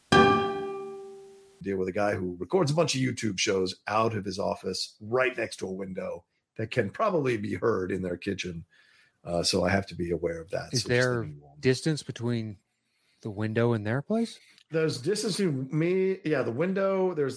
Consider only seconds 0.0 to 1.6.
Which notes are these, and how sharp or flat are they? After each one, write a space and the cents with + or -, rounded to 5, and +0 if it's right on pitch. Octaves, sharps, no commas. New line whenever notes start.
G4 +0 G5 +35